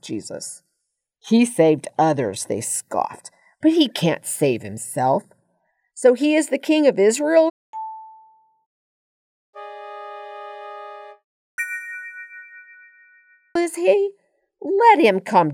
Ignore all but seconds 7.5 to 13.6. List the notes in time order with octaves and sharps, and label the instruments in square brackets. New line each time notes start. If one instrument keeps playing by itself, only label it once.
[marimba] A5
[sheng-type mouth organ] G#4 D5 D#5
[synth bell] F#6 A#6 D7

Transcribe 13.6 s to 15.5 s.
is he? Let him come